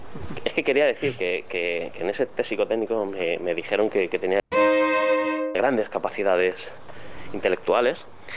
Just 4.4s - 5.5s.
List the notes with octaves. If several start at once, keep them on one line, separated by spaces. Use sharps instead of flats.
D#4 C5